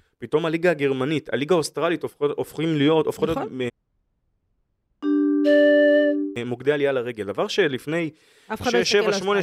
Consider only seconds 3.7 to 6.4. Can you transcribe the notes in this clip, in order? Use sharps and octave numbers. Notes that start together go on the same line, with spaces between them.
D4 G4
D5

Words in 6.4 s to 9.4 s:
מוקדי עלייה לרגל. דבר שלפני אף אחד לא 6, יסתכל 7, על 8 אוסטרליה.